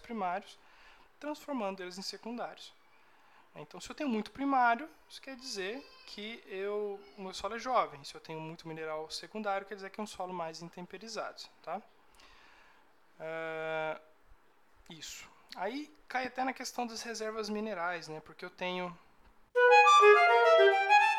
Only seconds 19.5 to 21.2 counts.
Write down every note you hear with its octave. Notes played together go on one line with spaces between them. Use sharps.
B4
G#5
D6
G#4
F5
A#4
E5
G4
G5
G#5
A5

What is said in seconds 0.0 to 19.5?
primários, transformando eles em secundários. Então, se eu tenho muito primário, isso quer dizer que eu, o meu solo é jovem. Se eu tenho muito mineral secundário, quer dizer que é um solo mais intemperizado. Tá? Uh, isso. Aí cai até na questão das reservas minerais, né? Porque eu tenho